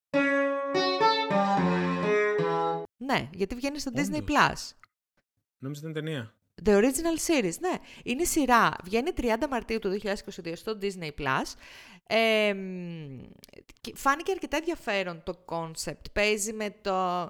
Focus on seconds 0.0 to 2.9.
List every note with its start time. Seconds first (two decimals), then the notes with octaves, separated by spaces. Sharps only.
0.14 C#4
0.75 F#4
1.00 A4
1.30 G3
1.57 F2
2.03 G#3
2.38 E3